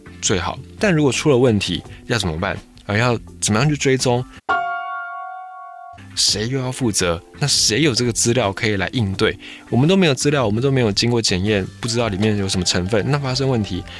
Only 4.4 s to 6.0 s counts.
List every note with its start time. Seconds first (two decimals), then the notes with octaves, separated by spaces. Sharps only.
4.49 F5 F#5 C#6 F6